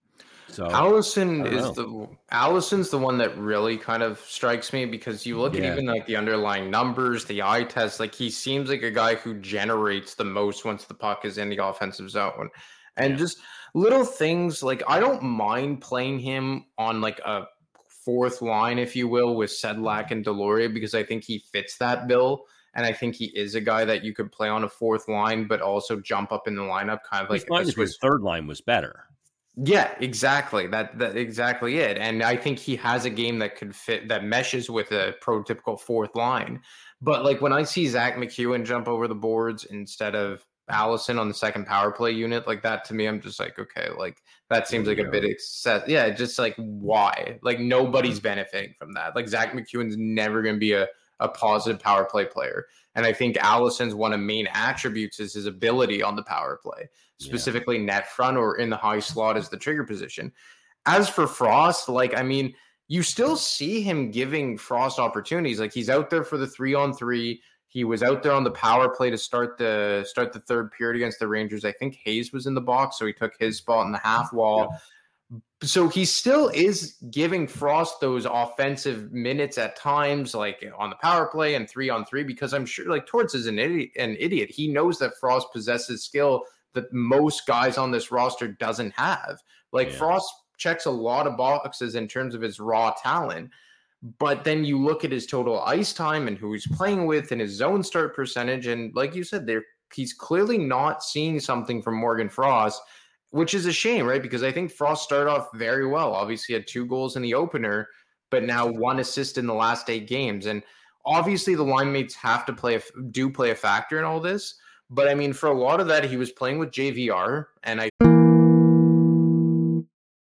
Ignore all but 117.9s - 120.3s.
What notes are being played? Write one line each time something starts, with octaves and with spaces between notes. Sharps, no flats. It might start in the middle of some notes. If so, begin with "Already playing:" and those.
E3 A#3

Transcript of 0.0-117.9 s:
So Allison is the Allison's the one that really kind of strikes me because you look yeah. at even like the underlying numbers, the eye test, like he seems like a guy who generates the most once the puck is in the offensive zone. And yeah. just little things like I don't mind playing him on like a fourth line, if you will, with Sedlak and Deslauriers because I think he fits that bill. And I think he is a guy that you could play on a fourth line, but also jump up in the lineup, kind of like his third line was better. Yeah, exactly. That that exactly it. And I think he has a game that could fit that meshes with a prototypical fourth line. But like when I see Zack MacEwen jump over the boards instead of Allison on the second power play unit like that to me, I'm just like, okay, like that seems like a bit excess. Yeah, just like why? Like nobody's benefiting from that. Like Zack MacEwen's never gonna be a a positive power play player. And I think Allison's one of main attributes is his ability on the power play, specifically yeah. net front or in the high slot as the trigger position. As for Frost, like I mean, you still see him giving Frost opportunities. Like he's out there for the three on three. He was out there on the power play to start the start the third period against the Rangers. I think Hayes was in the box, so he took his spot in the half wall. Yeah so he still is giving Frost those offensive minutes at times, like on the power play and three on three, because I'm sure like Torts is an idiot, an idiot. He knows that Frost possesses skill that most guys on this roster doesn't have. Like yeah. Frost checks a lot of boxes in terms of his raw talent. But then you look at his total ice time and who he's playing with and his zone start percentage. And like you said, there he's clearly not seeing something from Morgan Frost which is a shame, right? Because I think Frost started off very well. Obviously, had two goals in the opener, but now one assist in the last eight games. And obviously, the line mates have to play, a, do play a factor in all this. But I mean, for a lot of that, he was playing with JVR, and I